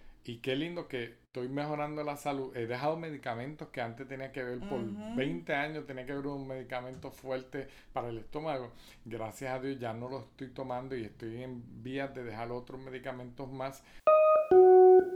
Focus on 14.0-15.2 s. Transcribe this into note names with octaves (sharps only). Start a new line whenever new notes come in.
D#5
F#4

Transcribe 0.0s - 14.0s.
Y qué lindo que estoy mejorando la salud. He dejado medicamentos que antes tenía que ver por 20 años, tenía que ver un medicamento fuerte para el estómago. Gracias a Dios ya no lo estoy tomando y estoy en vías de dejar otros medicamentos más